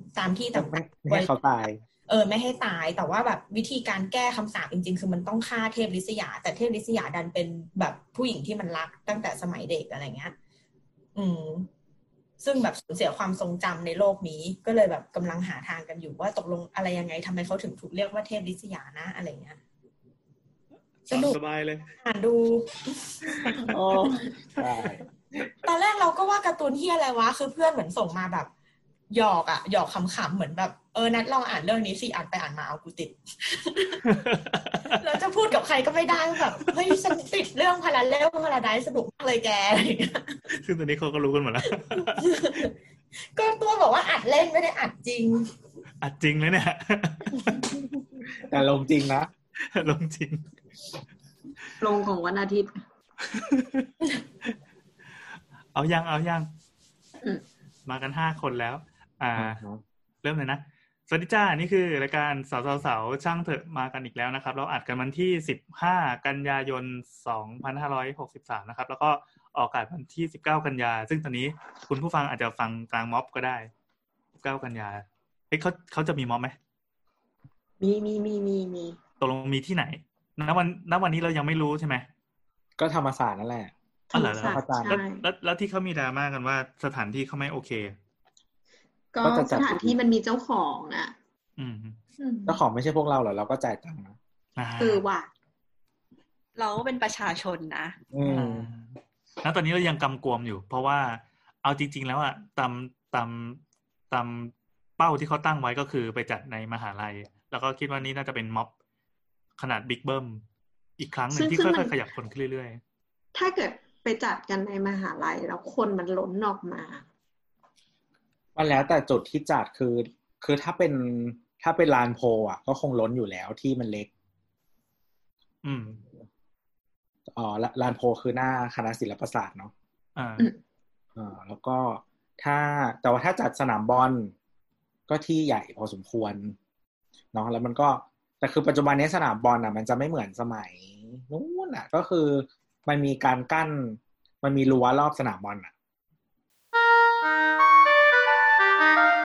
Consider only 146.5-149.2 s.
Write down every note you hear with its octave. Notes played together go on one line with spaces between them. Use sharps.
A#4
D#4
C#6
D5
B4
A5
G4
D#4
F5